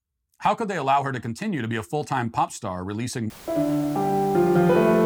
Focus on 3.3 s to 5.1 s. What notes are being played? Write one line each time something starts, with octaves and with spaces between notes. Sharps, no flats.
E4
D3 D4
G3 G4
F3 F4
F3 F4
B4
A3 A4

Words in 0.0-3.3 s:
how could they allow her to continue to be a full time pop star, releasing